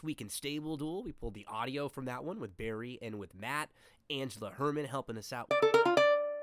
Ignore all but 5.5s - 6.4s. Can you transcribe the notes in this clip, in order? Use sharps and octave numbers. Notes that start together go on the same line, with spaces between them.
D5
A4
A#4
F4
D5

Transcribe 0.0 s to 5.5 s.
Week in StableDuel. We pulled the audio from that one with Barry and with Matt. Angela Hermann helping us out